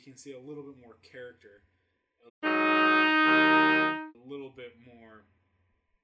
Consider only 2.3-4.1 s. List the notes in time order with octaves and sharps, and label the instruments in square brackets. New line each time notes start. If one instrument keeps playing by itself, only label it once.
[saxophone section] G#2 F#3 D#4
D#2 D#3 F#3